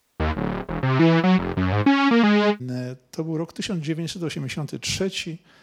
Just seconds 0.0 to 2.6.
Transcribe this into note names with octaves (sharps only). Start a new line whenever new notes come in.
D#2
D1
E1
C3
E3
F#3
F1
F#2
G#2
C#4
A#3
G#3